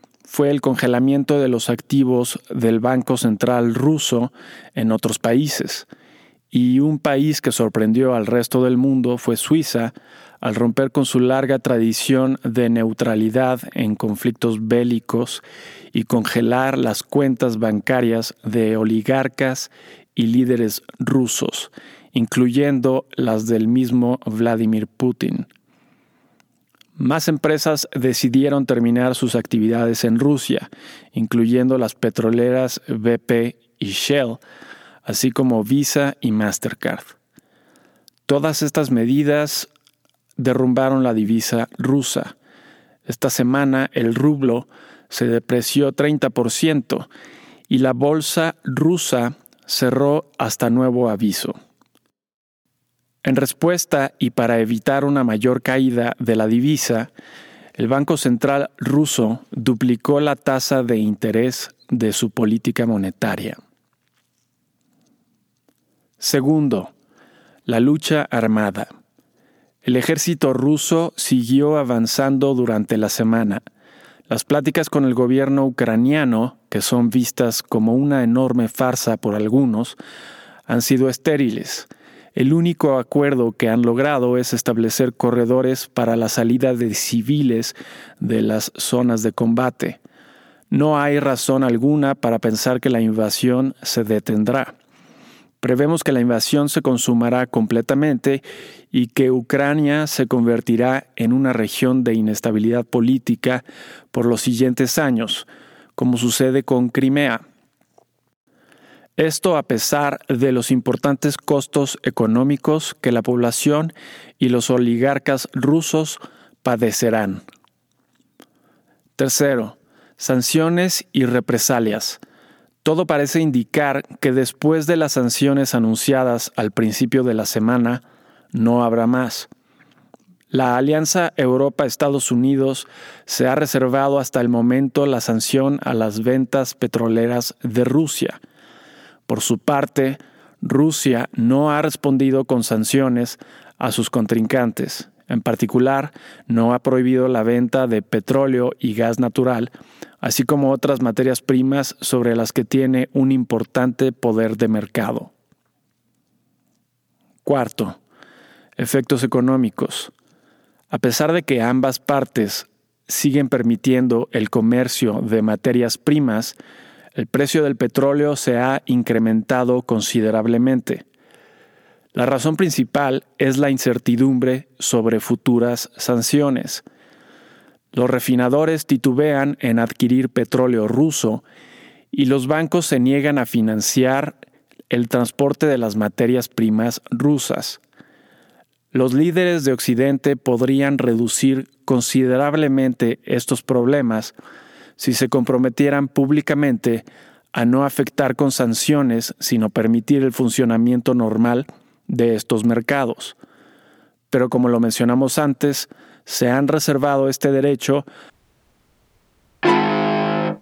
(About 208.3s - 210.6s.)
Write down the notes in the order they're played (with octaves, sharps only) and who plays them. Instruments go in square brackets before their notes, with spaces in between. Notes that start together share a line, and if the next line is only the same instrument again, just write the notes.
[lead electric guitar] D#3 G#3 [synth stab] F4 A5 B5